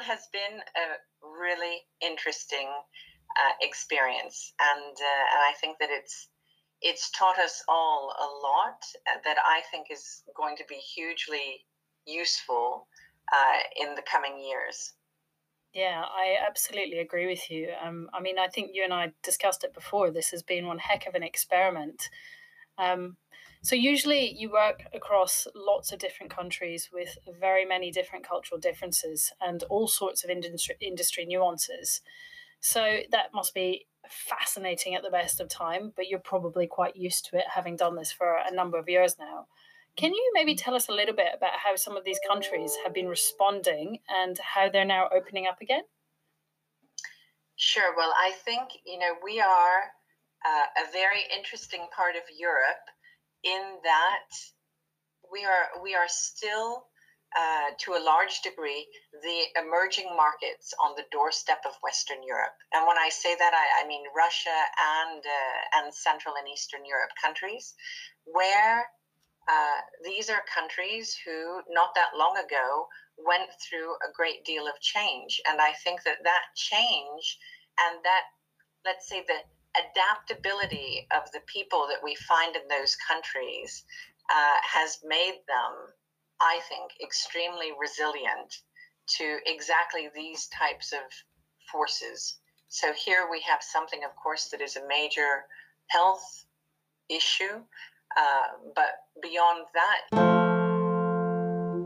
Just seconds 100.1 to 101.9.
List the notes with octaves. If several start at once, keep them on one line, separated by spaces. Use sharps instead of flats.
F3 A3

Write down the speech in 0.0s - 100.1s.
has been a really interesting uh, experience, and uh, and I think that it's it's taught us all a lot that I think is going to be hugely useful uh, in the coming years. Yeah, I absolutely agree with you. Um, I mean, I think you and I discussed it before. This has been one heck of an experiment. Um, so, usually you work across lots of different countries with very many different cultural differences and all sorts of industry, industry nuances. So, that must be fascinating at the best of time, but you're probably quite used to it having done this for a number of years now. Can you maybe tell us a little bit about how some of these countries have been responding and how they're now opening up again? Sure. Well, I think, you know, we are uh, a very interesting part of Europe in that we are we are still uh, to a large degree, the emerging markets on the doorstep of Western Europe. And when I say that, I, I mean Russia and uh, and Central and Eastern Europe countries, where uh, these are countries who, not that long ago, went through a great deal of change. And I think that that change and that, let's say, the adaptability of the people that we find in those countries uh, has made them I think, extremely resilient to exactly these types of forces. So here we have something, of course, that is a major health issue. Uh, but beyond that,